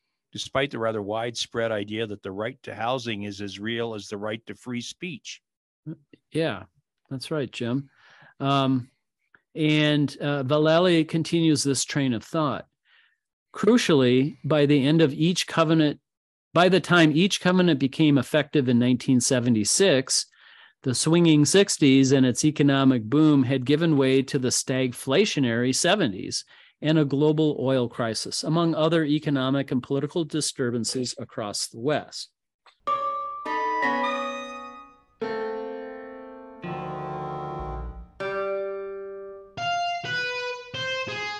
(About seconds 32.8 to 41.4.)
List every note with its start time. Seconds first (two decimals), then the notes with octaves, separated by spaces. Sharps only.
32.87 C#5 D6
33.45 D#4 A4 B5
33.82 B3 C#4 C#5 A#6 B6
34.03 D#6
35.22 A3 A#3 C4
36.64 D2 D3 D#3 F3
37.59 A#1
38.20 G3
39.58 F5
40.05 B4
40.74 C5
41.09 G#4